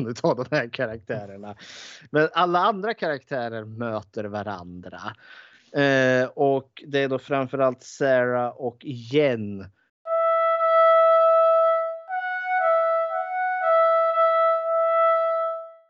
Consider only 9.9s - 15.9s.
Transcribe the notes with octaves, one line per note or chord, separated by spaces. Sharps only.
E5
E5
F#5
E5
F#5
E5
E5
E5